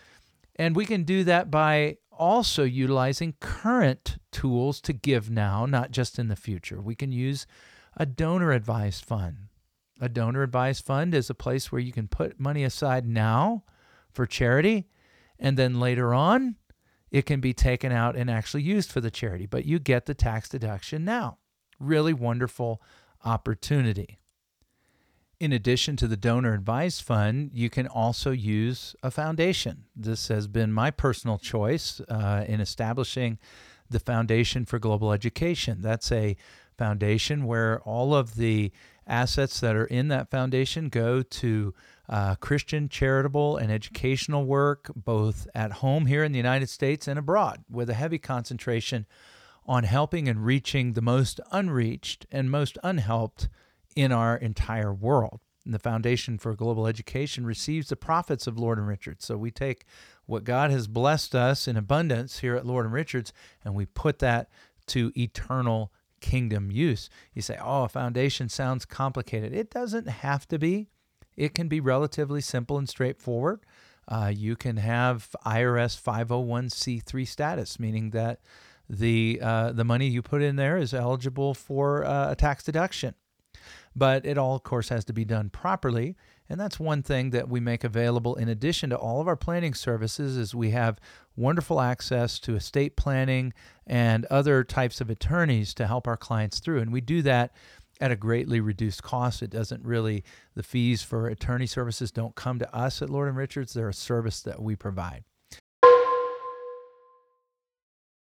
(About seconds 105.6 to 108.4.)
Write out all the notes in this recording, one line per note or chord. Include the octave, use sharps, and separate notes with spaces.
B4 C6